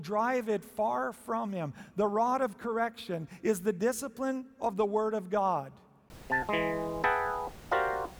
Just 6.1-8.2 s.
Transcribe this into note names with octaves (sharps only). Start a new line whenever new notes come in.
C3 A5
E3 G#3
G#4 B4 E5 F#5 G5 A5
F#4 G4 A#4 C5 D5 F5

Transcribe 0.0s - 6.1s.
drive it far from him. The rod of correction is the discipline of the Word of God.